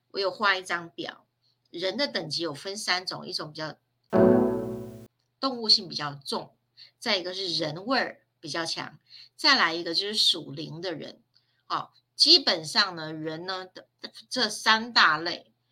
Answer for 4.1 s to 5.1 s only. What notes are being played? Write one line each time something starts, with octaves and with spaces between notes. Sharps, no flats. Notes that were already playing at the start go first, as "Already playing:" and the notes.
B1 A2 F#3 A3